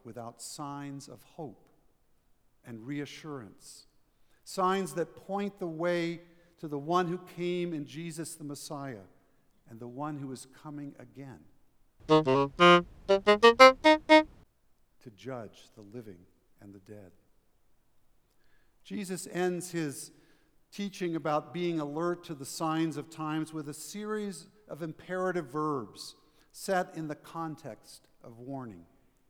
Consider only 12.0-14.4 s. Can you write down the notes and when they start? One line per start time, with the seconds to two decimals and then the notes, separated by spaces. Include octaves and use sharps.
12.10 D#3
12.26 C3
12.35 C#3
12.60 F3
13.09 G3
13.27 G#3
13.43 A#3
13.60 C4
13.85 D#4
14.10 D#4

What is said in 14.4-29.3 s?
to judge the living and the dead. Jesus ends his teaching about being alert to the signs of times with a series of imperative verbs set in the context of warning.